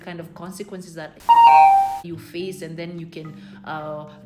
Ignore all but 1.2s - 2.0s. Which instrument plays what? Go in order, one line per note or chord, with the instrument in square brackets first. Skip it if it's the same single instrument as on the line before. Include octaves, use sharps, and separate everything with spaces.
[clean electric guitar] A#5
G5